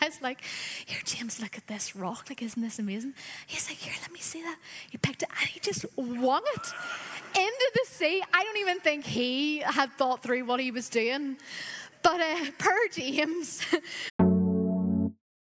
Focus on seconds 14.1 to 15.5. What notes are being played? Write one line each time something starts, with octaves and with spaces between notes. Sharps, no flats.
F#2 A3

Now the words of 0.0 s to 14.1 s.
I was like, here, James, look at this rock. Like, isn't this amazing? He's like, here, let me see that. He picked it and he just won it into the sea. I don't even think he had thought through what he was doing. But uh, per James,